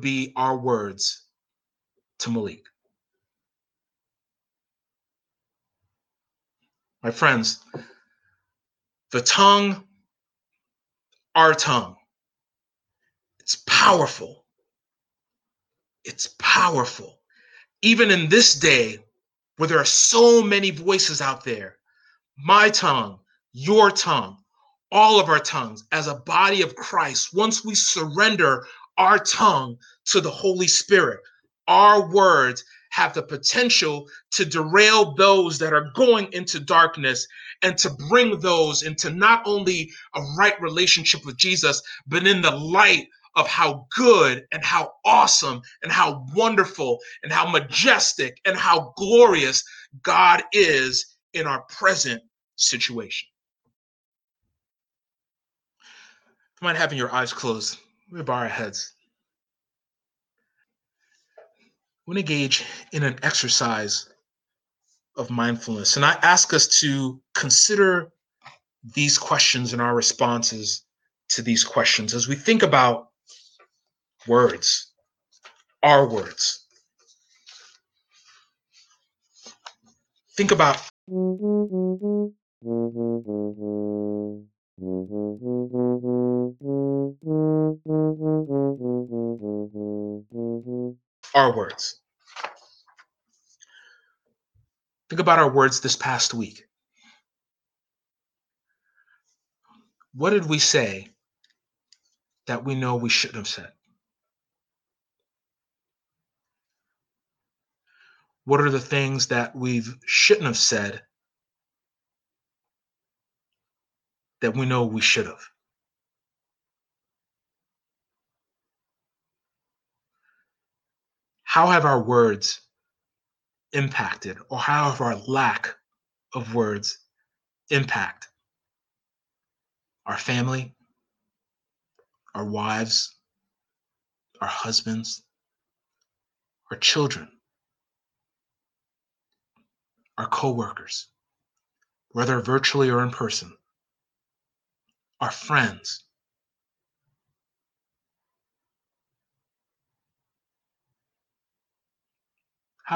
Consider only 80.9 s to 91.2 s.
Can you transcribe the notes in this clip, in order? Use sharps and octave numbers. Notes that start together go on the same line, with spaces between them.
F#3
G#3
F#3
G#3
A#2
A#2
G#2
G#2
F#2
G#2
B2
B2
B2
C#3
D#3
D#3
D#3
C#3
B2
A#2
G#2
G#2
A#2
B2